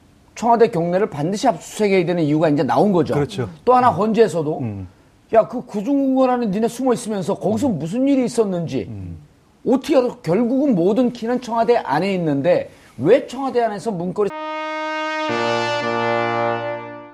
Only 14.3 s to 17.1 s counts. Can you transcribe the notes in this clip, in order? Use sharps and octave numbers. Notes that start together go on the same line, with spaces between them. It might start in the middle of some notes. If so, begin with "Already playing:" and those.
Already playing: D#4
A#2 D4
A#2 D4